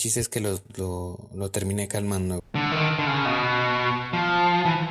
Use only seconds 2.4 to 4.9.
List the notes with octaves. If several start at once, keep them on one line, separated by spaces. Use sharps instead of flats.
D3
D#3
D3
C#3
B2
F3
E3